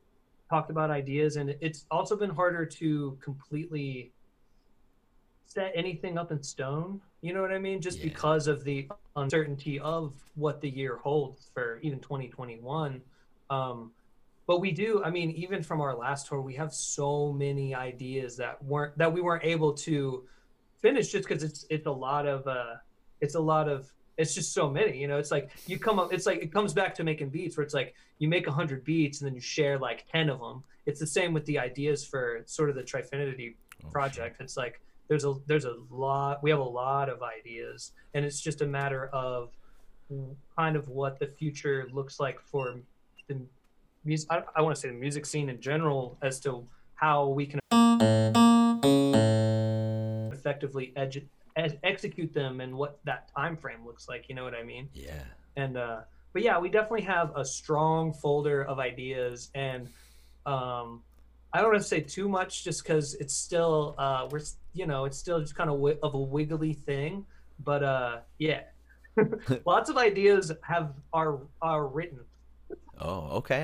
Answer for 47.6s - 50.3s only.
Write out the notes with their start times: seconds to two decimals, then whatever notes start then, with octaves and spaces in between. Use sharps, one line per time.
47.72 A#3
48.00 A2
48.35 A#3
48.83 C#3
49.14 A2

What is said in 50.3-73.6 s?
effectively edu- ed- execute them and what that time frame looks like. You know what I mean? Yeah. and uh but yeah we definitely have a strong folder of ideas and um i don't want to say too much just because it's still uh we're you know it's still just kind of wi- of a wiggly thing but uh yeah lots of ideas have are are written Oh, okay.